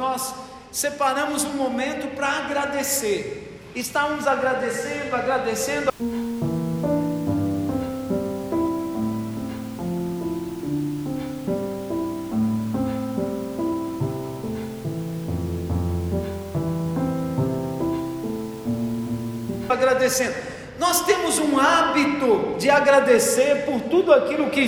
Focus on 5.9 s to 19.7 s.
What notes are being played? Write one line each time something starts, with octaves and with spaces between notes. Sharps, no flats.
A#3
E3
D4
G2
C4
G3
E4
A2
C4
F3
E4
D3
C4
G3
E4
A2
C4
G3
E4
C3
A3
E3
F2
F2
G3
E3
C4
C3
E4
A3
A#2
A#2
G3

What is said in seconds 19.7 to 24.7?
agradecendo. Nós temos um hábito de agradecer por tudo aquilo que